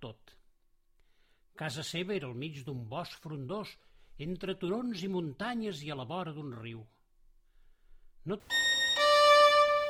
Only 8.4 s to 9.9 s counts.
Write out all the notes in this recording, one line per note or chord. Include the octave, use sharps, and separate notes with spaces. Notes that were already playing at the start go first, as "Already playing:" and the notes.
A#6
D5